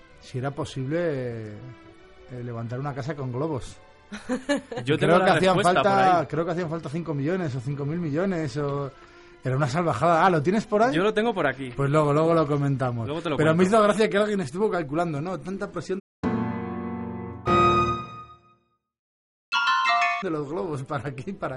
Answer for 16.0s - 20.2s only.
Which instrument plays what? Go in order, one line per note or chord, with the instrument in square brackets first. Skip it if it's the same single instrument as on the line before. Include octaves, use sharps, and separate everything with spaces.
[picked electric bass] F#2 [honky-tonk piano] A#2 A3 B3
[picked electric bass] D#1 C2 A#2 [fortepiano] G2 D3 F3 [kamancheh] D#6
[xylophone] A#5 B5 C#6 F6 E7
C6 E6 F#6 A6
F5 D6 E6 A#6 C7 E7
C#6 A6 C7 C#7 D#7